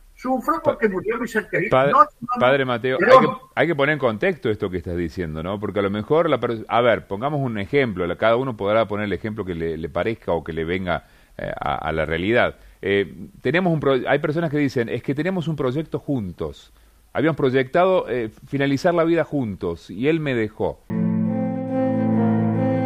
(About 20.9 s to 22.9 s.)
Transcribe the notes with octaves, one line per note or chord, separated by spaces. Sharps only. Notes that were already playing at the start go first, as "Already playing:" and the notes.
Already playing: A2 F3 A3
C4
A2 E3 A3 C4
A#3
C4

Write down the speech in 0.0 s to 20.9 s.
sufro porque murió mi ser querido. Padre, No, no, no. Padre Mateo, Pero- hay que, hay que poner en contexto esto que estás diciendo, ¿no? Porque a lo mejor, la a ver, pongamos un ejemplo, cada uno podrá poner el ejemplo que le, le parezca o que le venga eh, a, a la realidad. Eh, tenemos un hay personas que dicen, es que tenemos un proyecto juntos, habíamos proyectado eh, finalizar la vida juntos y él me dejó.